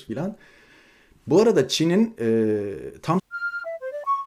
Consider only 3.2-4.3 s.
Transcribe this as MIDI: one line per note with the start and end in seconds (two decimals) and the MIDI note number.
3.31 3.63 89
3.64 3.74 76
3.80 3.89 72
3.92 4.02 74
4.04 4.19 85